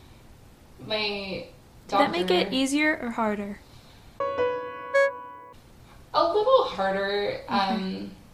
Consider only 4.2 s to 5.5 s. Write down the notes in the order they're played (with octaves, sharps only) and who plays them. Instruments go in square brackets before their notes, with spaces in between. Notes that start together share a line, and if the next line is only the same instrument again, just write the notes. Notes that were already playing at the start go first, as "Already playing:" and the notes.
Already playing: [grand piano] B4 C#5
B4
[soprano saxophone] C#5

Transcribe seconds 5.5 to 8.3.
A little harder. Um,